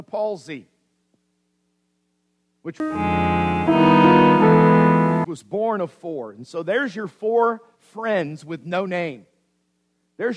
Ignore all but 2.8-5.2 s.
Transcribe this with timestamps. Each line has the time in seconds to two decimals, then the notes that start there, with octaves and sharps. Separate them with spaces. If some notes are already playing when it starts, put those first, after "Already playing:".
Already playing: D#4
2.94 F2 D3 F3 G#3
3.67 D#3 G3 B3 D#4 E4
4.04 F4
4.41 E3 G#3 B3 A4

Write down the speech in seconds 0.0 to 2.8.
palsy, which